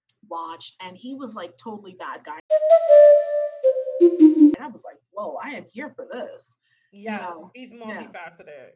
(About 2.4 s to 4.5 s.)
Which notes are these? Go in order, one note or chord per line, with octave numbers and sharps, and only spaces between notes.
D#5
E5
D5
C5
F4
D#4
D4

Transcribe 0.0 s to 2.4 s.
watched, and he was like totally bad guy.